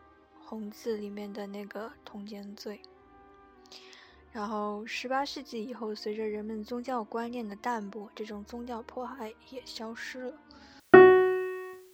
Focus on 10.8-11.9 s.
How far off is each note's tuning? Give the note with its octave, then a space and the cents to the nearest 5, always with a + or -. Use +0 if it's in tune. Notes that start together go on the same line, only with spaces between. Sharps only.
F#4 +5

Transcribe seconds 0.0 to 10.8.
红字里面的那个通奸罪，然后十八世纪以后，随着人们宗教观念的淡薄，这种宗教迫害也消失了。